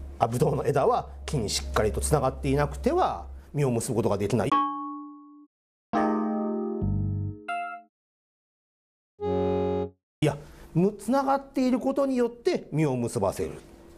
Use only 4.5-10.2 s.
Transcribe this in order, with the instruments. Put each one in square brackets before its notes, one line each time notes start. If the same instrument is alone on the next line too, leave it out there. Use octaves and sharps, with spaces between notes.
[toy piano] D4 C#6
[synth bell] A3 D#4 G#4 [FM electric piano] F4 G4 D#5
[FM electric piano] G1
F5 E6
[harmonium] F#2 G#4